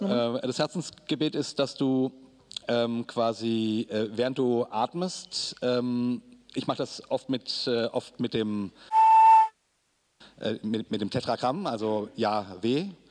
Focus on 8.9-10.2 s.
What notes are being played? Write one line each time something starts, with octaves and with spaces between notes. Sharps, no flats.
A5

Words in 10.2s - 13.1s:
äh, mit, mit dem Tetragramm, also Ja, Weh.